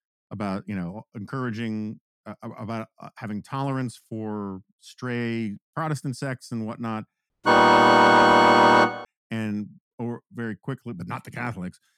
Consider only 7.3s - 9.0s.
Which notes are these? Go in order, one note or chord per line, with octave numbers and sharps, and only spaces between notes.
A#2 G3 B3 D#4 C#6 F#6